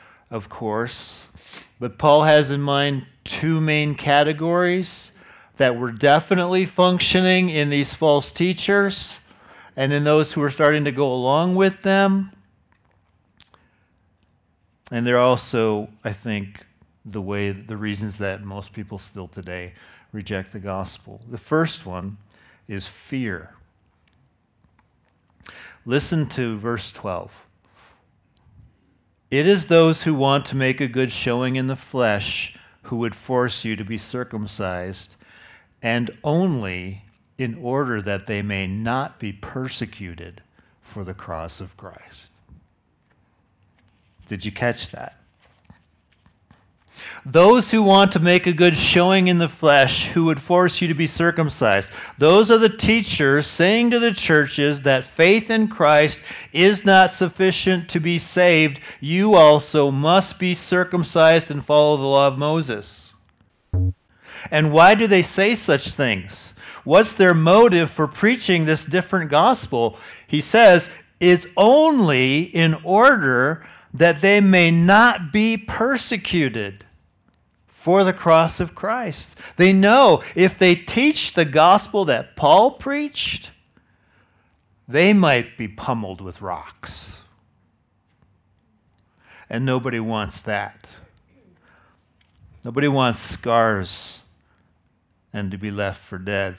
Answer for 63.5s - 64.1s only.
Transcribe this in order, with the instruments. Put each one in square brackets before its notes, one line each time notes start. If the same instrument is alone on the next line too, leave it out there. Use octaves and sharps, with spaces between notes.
[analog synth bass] F#2